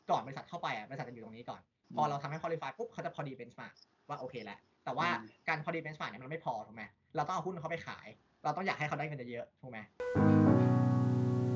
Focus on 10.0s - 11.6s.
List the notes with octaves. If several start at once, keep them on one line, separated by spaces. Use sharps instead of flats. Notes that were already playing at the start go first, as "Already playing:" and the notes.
Already playing: B4
G#2 D#3 G#3 B3
B2 F#3 C#4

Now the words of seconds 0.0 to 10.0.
ก่อนบริษัทเข้าไปอะบริษัทจะอยู่ตรงนี้ก่อน พอเราทำให้ qualify ปุ๊บเขาจะพอดี benchmark ว่าโอเคแหละแต่ว่าอืมการพอดี benchmark เนี่ยมันไม่พอถูกไหม เราต้องเอาหุ้นเขาไปขายเราต้องอยากให้เขาได้เงินเยอะๆถูกไหม